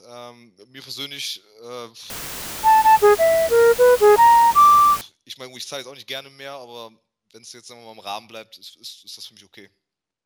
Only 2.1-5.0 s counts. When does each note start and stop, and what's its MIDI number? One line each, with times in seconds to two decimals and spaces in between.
2.64 2.81 81
2.84 2.95 81
3.02 3.13 68
3.19 3.48 76
3.50 3.72 70
3.79 3.94 71
4.01 4.15 68
4.17 4.50 82
4.55 4.93 86